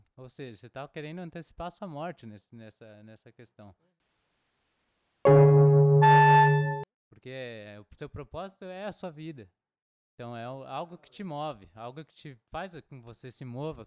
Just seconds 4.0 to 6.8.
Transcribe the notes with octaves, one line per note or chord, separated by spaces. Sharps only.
D3 G#4 C#5
A5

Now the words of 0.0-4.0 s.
Ou seja, você está querendo antecipar a sua morte nesse, nessa, nessa questão.